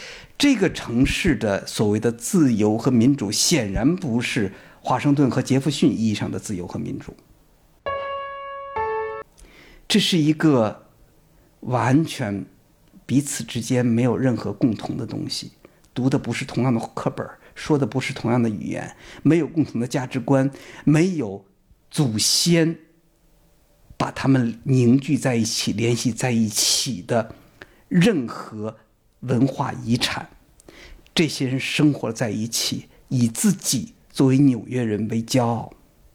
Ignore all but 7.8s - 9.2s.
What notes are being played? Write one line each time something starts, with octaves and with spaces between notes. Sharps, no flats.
C#5
A4